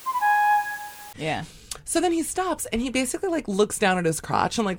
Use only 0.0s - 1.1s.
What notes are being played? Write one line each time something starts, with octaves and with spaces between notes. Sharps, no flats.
C6
B5
G#5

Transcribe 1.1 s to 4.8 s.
Yeah. So then he stops and he basically like looks down at his crotch and like